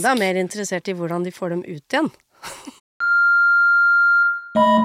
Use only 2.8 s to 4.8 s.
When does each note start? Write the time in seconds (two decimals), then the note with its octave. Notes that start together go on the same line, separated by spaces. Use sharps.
3.00 F6
4.55 A3 D#5 B5